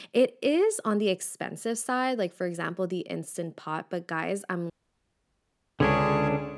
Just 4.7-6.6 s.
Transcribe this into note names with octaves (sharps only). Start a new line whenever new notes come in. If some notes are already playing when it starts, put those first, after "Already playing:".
C#2 D3 C#4 D4 G#4 C#5